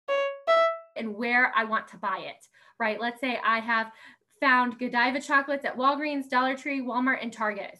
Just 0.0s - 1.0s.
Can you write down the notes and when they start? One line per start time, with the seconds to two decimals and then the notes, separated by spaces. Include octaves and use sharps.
0.08 C#5
0.48 E5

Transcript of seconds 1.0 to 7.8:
and where I want to buy it, right? Let's say I have found Godiva chocolates at Walgreens, Dollar Tree, Walmart, and Target.